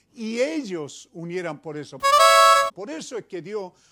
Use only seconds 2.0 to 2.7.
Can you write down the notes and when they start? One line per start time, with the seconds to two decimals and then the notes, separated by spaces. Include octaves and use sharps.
2.04 C#5
2.12 D5
2.19 C#5 E5
2.55 C#5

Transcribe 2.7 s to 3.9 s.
Por eso es que Dios